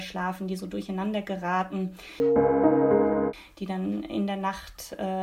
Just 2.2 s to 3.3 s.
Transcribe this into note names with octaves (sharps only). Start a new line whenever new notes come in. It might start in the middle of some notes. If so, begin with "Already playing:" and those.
Already playing: C#3 A#4
C#2
D#4
G#3